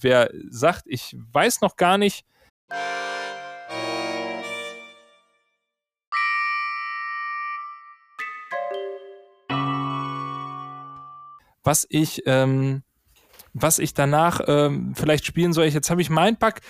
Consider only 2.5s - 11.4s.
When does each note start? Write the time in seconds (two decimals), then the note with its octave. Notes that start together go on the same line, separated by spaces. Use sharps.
2.71 D3 G3 A#4 C5 F5 G6
3.69 A#2 F#3 E4 A#4 C#5 D#5 G5
4.43 D5
6.12 D6 E6 A#6 B6 C#7 D7
8.19 D#6 A6 B6 C#7 E7
8.51 C#5 D5 F5 C6 G#6 B6
8.71 G4 G7
9.50 C#3 F#4 B4 E5 C#6 D6 F#7